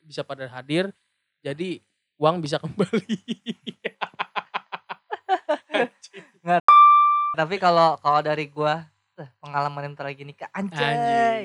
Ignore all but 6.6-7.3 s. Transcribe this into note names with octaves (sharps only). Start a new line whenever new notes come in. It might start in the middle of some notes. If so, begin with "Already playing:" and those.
D6